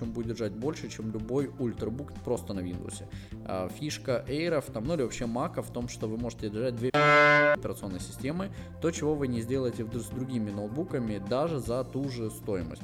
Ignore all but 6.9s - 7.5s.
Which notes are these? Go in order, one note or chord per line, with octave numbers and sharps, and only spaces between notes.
D3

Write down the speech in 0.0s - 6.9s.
он будет держать больше, чем любой ультрабук просто на Windows. А фишка Air, там, ну или вообще Mac в том, что вы можете держать две